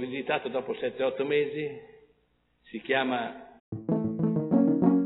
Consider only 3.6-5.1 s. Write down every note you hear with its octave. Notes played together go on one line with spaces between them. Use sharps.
A2
E3 A3
A2
E3 A3
D#3
F#3 A#3 C#4
D#3
F#3 A#3 C#4